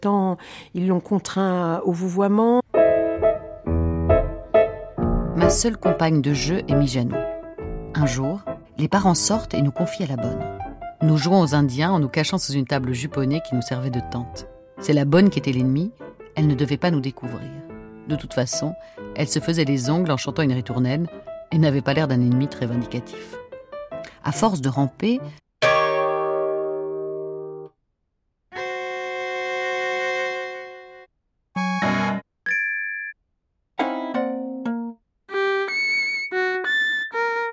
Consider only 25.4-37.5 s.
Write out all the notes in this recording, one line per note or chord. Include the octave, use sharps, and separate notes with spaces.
D#3 G4 C#5
F#4 C5
F#3 G#5 C#6
F#2 B2 G3 A#6
G#6 A6 D7
C4 C#4 D#4 E4 F5 F#5
A#3 C4 D5 F#5
A#3
G4
C#7
F#4
A6
A#4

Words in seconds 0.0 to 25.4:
ans, ils l'ont contraint au vouvoiement. Ma seule compagne de jeu est Mijanou. Un jour, les parents sortent et nous confient à la bonne. Nous jouons aux Indiens en nous cachant sous une table juponnée qui nous servait de tente. C'est la bonne qui était l'ennemi, elle ne devait pas nous découvrir. De toute façon, elle se faisait les ongles en chantant une ritournelle et n'avait pas l'air d'un ennemi très vindicatif. À force de ramper,